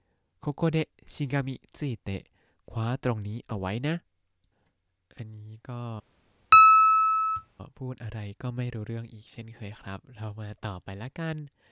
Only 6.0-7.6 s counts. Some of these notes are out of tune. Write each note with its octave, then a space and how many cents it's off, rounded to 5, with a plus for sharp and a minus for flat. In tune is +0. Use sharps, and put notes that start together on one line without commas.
E6 -25